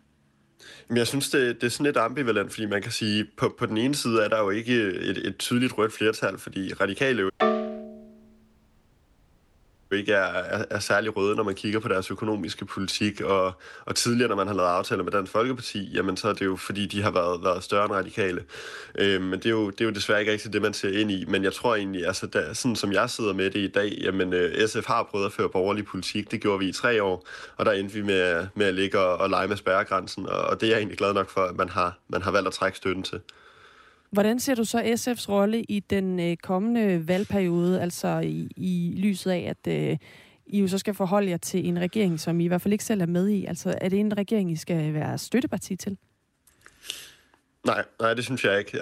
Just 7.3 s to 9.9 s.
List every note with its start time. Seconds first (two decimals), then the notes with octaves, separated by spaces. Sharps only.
7.40 A3 F#4 A4 D#5 E5 F#5